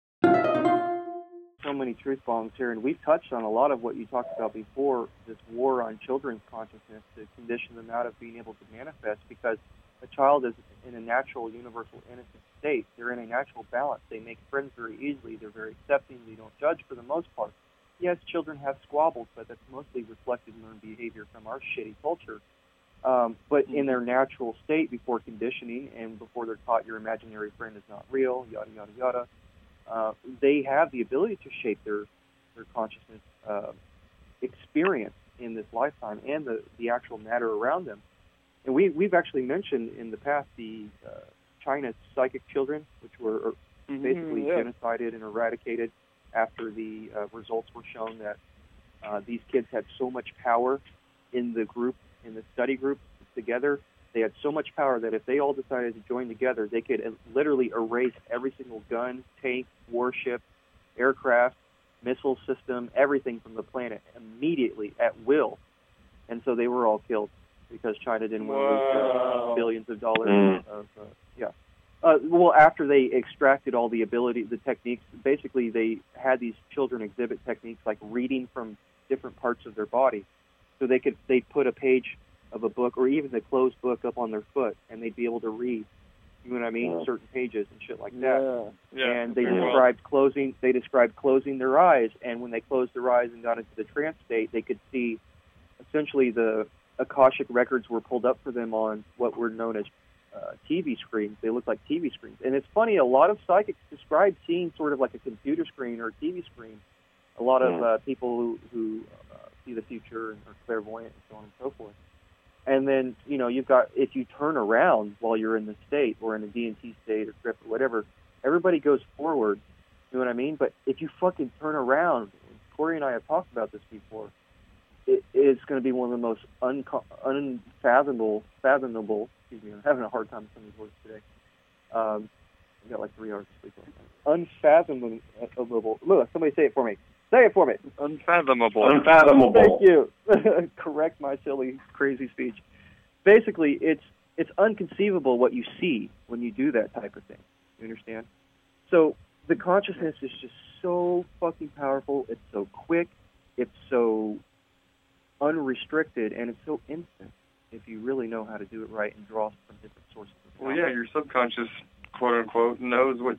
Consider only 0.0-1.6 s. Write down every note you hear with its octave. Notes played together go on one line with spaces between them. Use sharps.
F4
E5
D#5
D#4
F4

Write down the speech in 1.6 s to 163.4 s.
so many truth bombs here, and we've touched on a lot of what you talked about before. This war on children's consciousness to condition them out of being able to manifest, because a child is in a natural, universal, innocent state. They're in a natural balance. They make friends very easily. They're very accepting. They don't judge for the most part. Yes, children have squabbles, but that's mostly reflected learned behavior from our shitty culture. Um, but in their natural state before conditioning and before they're taught your imaginary friend is not real, yada yada yada, uh, they have the ability to shape their their consciousness uh, experience in this lifetime and the the actual matter around them. And we we've actually mentioned in the past the uh, China psychic children, which were basically yeah. genocided and eradicated. after the uh, results were shown that uh, these kids had so much power in the group, in the study group together. They had so much power that if they all decided to join together, they could literally erase every single gun, tank, warship, aircraft, missile system, everything from the planet immediately at will. And so they were all killed because China didn't want to lose uh, billions of dollars Mm. of uh, yeah. Uh, well, after they extracted all the ability, the techniques, basically they had these children exhibit techniques like reading from different parts of their body, so they could they put a page of a book or even the closed book up on their foot, and they'd be able to read. You know what I mean? Yeah. Certain pages and shit like that Yeah. and they very well. described closing they described closing their eyes and when they closed their eyes and got into the trance state they could see essentially the akashic records were pulled up for them on what were known as uh, TV screens. They look like TV screens, and it's funny. A lot of psychics describe seeing sort of like a computer screen or a TV screen. A lot of uh, people who, who uh, see the future and are clairvoyant and so on and so forth. And then you know you've got if you turn around while you're in the state or in a DMT state or trip or whatever, everybody goes forward. You know what I mean? But if you fucking turn around, Corey and I have talked about this before. It, it's going to be one of the most unco- unfathomable, fathomable. Excuse me, I'm having a hard time with some of these words today. Um, I got like three hours of sleep. Unfathomable. Look, somebody say it for me. Say it for me. Unfathomable. Unfathomable. Thank you. Correct my silly, crazy speech. Basically, it's it's unconceivable what you see when you do that type of thing. You understand? So the consciousness is just so fucking powerful. It's so quick. It's so unrestricted, and it's so instant. If you really know how to do it right and draw from different sources. Of Well, yeah, your subconscious, quote unquote, knows what